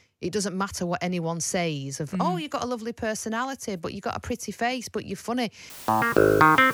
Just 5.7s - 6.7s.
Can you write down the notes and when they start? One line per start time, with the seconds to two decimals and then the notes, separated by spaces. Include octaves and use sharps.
5.88 A2
6.02 A#3
6.17 G#1
6.41 D#3
6.58 C4